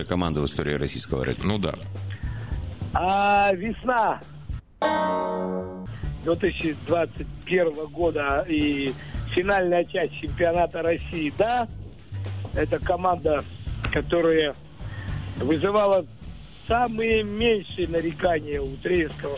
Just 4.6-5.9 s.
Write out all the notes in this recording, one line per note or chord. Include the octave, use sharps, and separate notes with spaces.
F#2 A3 D#4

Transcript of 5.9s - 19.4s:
2021 года и финальная часть чемпионата России, да, это команда, которая вызывала самые меньшие нарекания у тренерского